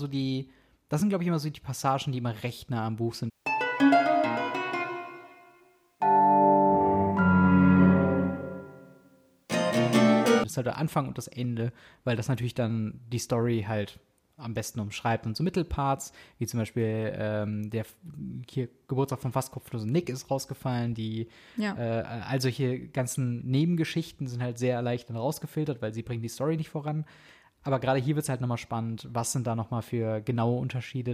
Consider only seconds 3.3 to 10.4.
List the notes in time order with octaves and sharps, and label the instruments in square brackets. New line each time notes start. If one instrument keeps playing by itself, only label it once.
[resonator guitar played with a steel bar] A5
B4
C#4
F5
D#4
A#2
B4
F#4
F4
[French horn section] D3 G3 [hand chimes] F5 F#5 A5
[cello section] E2 G2
[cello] F#2 C#4 [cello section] D3 F#3 [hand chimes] B5 F6
[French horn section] A2 C3 C4
[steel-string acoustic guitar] G#2 F3 C4 D#5
B2 D#3 B3 F4
A3 D4 F#4 A4 E5 G5
G2 B3 A#4 E5 F#5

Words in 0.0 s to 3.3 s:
so die, das sind, glaube ich, immer so die Passagen, die immer recht nah am Buch sind.